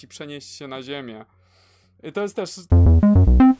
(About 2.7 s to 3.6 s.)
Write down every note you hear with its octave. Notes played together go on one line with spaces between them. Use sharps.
F2
E2
G#3
F#2
B1
C4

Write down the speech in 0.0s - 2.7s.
i przenieść się na Ziemię. I to jest też,